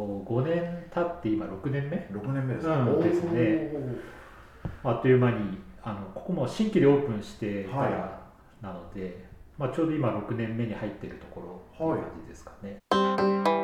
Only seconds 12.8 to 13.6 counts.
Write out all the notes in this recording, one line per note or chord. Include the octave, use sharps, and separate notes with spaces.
G3 C4
G3 C4
E3